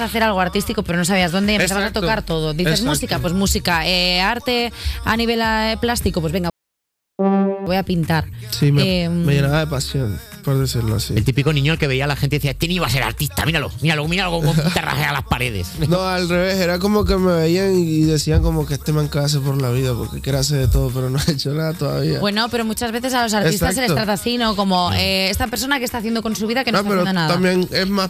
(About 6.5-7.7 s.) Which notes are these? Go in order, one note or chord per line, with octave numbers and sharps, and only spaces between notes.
G3